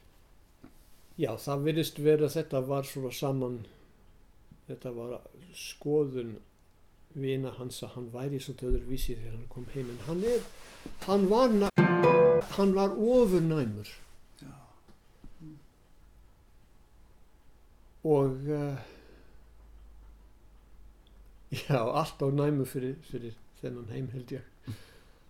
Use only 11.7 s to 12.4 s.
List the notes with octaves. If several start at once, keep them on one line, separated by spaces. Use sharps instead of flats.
D3 F3
D2 B4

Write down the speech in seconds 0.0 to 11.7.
Já, það virðist verið að þetta var svona saman þetta var skoðun vina hans að hann væri svona öðruvísi þegar hann kom heim en hann er hann var,